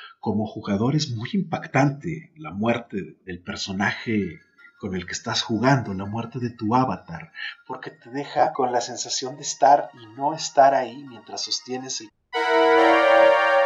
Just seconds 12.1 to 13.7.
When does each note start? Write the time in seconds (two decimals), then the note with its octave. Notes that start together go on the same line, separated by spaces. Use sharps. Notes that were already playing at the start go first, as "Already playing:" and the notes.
12.32 E4 A#4 F#5 B5
12.76 C#5 D5 F5 G5 A#5